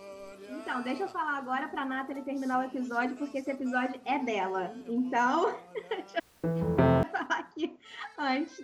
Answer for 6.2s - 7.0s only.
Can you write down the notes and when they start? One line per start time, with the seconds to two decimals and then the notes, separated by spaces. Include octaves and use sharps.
6.44 E3
6.61 F1
6.77 F1 C3